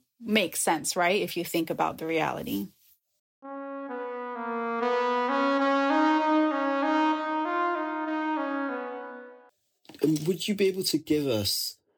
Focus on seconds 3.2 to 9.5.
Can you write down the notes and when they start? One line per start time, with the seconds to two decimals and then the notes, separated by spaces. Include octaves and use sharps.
3.43 C#4
3.89 B3
4.36 A#3
4.81 B3
5.29 C#4
5.60 C#4
5.90 D#4
6.20 D#4
6.51 C#4
6.83 D#4
7.14 D#4
7.45 F4
7.75 D#4
8.07 D#4
8.37 C#4
8.69 B3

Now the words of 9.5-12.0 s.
Would you be able to give us